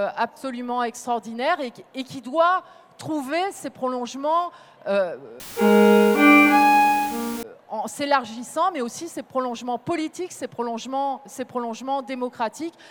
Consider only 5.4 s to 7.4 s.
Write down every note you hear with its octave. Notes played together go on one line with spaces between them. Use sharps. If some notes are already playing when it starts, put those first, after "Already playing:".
G#3 A#4
D4 G5
G#5
A#3